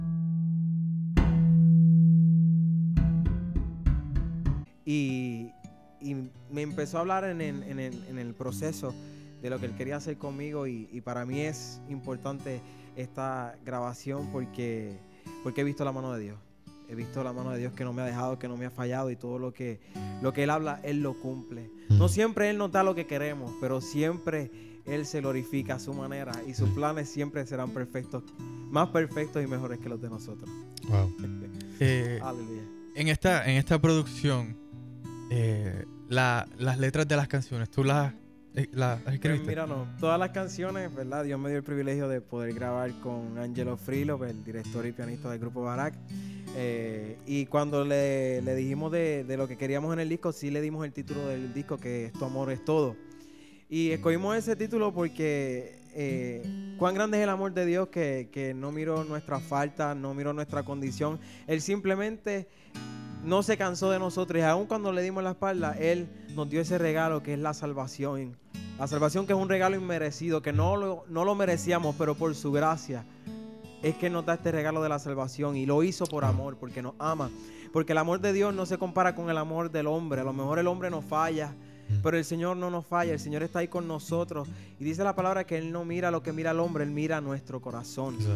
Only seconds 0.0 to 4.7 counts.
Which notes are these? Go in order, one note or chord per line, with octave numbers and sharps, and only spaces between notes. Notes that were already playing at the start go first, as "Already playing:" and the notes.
Already playing: E3
E3
E3
F3
E3
D3
E3
D3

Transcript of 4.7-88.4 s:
Y, y me empezó a hablar en el, en el- en el proceso de lo que Él quería hacer conmigo y, y para mí es importante esta grabación porque, porque he visto la mano de Dios. He visto la mano de Dios que no me ha dejado, que no me ha fallado y todo lo que, lo que Él habla, Él lo cumple. No siempre Él nos da lo que queremos, pero siempre Él se glorifica a su manera y sus planes siempre serán perfectos, más perfectos y mejores que los de nosotros. Wow. Eh, Aleluya. en, esta, en esta producción, eh, la- las letras de las canciones, ¿tú las, eh, las Pues escribiste? mira, no, todas las canciones, ¿verdad? Dios me dio el privilegio de poder grabar con Angelo Frilo, el director y pianista del grupo Barak. Eh, y cuando le, le dijimos de, de lo que queríamos en el disco, sí le dimos el título del disco, que es Tu amor es todo. Y escogimos ese título porque eh, cuán grande es el amor de Dios que, que no miró nuestra falta, no miró nuestra condición. Él simplemente no se cansó de nosotros y aun cuando le dimos la espalda, Él nos dio ese regalo que es la salvación. La salvación que es un regalo inmerecido, que no lo, no lo merecíamos, pero por su gracia es que nos da este regalo de la salvación y lo hizo por amor, porque nos ama. Porque el amor de Dios no se compara con el amor del hombre. A lo mejor el hombre nos falla, pero el Señor no nos falla. El Señor está ahí con nosotros. Y dice la palabra que Él no mira lo que mira el hombre, Él mira nuestro corazón.